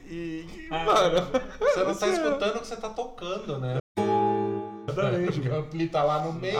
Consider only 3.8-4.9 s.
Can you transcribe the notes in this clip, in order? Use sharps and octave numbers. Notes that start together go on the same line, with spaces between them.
A2 G#3 G4 A4 G#5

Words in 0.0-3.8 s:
E. Ah, mano. Você não tá você- escutando o que você tá tocando, né?